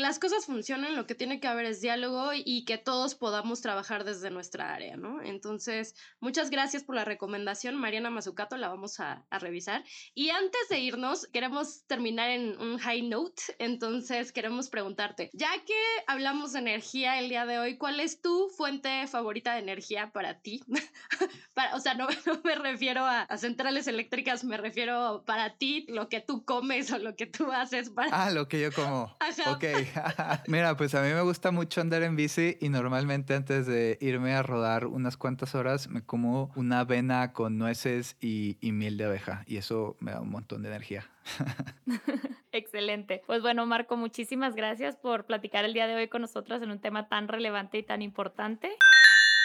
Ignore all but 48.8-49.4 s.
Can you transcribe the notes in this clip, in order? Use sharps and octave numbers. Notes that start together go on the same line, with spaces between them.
G6
A#6
A6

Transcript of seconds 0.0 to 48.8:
las cosas funcionen lo que tiene que haber es diálogo y que todos podamos trabajar desde nuestra área, ¿no? Entonces, muchas gracias por la recomendación, Mariana Mazucato, la vamos a, a revisar. Y antes de irnos, queremos terminar en un high note, entonces queremos preguntarte, ya que hablamos de energía el día de hoy, ¿cuál es tu fuente favorita de energía para ti? para, o sea, no, me refiero a centrales eléctricas me refiero para ti, lo que tú comes o lo que tú haces para... Ah, lo que yo como. Ok. Mira, pues a mí me gusta mucho andar en bici y normalmente antes de irme a rodar unas cuantas horas me como una avena con nueces y, y miel de abeja y eso me da un montón de energía. Excelente. Pues bueno, Marco, muchísimas gracias por platicar el día de hoy con nosotros en un tema tan relevante y tan importante.